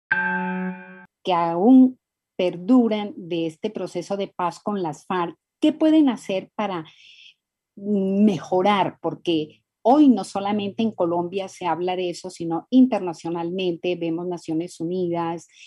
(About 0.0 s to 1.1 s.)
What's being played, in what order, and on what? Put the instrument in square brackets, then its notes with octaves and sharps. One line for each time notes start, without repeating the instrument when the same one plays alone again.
[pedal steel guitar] F#3 A5 G6